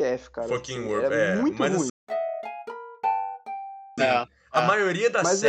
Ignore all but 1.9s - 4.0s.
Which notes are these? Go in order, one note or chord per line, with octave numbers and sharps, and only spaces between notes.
D#5 E5 F#5
F5 G#5
A#4 B5
B4 G5 A5
G5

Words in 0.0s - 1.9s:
F, cara. Fucking Assim, World, é, é, muito mas ruim.